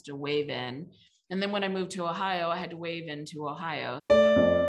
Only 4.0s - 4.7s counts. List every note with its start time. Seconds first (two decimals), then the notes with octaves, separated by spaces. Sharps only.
4.10 A3 D5
4.36 F2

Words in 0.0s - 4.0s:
to waive in. And then when I moved to Ohio, I had to waive into Ohio.